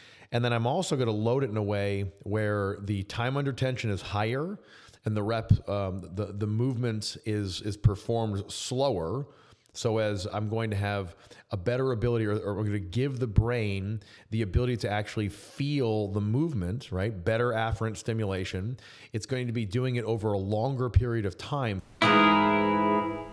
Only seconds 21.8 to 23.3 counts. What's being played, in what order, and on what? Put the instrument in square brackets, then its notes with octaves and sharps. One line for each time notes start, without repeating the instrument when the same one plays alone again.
[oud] G#2 E3 F4 [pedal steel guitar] E4 G#4 A#4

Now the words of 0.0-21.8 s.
And then I'm also going to load it in a way where the time under tension is higher and the rep, um, the, the movement is, is performed slower so as I'm going to have a better ability, or, we're going to give the brain the ability to actually feel the movement, right? Better afferent stimulation. It's going to be doing it over a longer period of time.